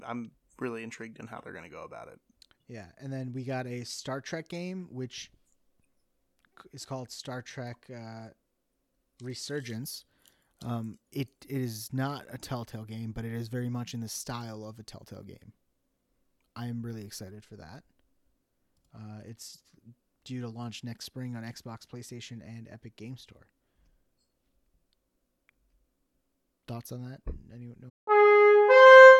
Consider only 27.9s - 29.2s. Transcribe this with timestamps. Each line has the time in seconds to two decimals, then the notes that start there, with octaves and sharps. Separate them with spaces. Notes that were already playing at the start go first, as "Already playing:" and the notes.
28.09 G#4
28.70 C5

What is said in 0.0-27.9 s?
I'm really intrigued in how they're gonna go about it. Yeah, and then we got a Star Trek game which is called Star Trek uh, Resurgence. Um, it, it is not a Telltale game, but it is very much in the style of a Telltale game. I am really excited for that. Uh, it's due to launch next spring on Xbox, PlayStation, and Epic Game Store. Thoughts on that? Anyone? No